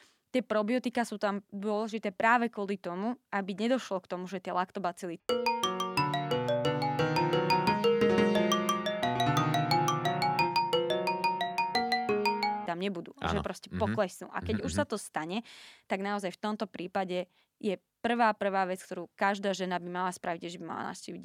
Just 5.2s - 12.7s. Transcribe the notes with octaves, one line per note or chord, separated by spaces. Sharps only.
A#3 B4
A#5
F#3 D6
D6
D3 B5
F5
B2 B4
D5
D3 B4
G#5
D#3 B4
F3 A#5
F#3 B4
F#3 A#5
G#3 A#5
A#4
G#3 A#4
F#3
G#3 A#4
F3 D#5
D6
D6
D#5
B2 F5
B2 F5
D3
D#3 D#6
F5
F3 G#5
D6
F#3 F5
G#5
F3 A#5
A#5
F3 B4
F#3 D#5
A#5
A#5
F5
A#5
A#3 F#5
F#5
G#3 G#4
A#5
G#5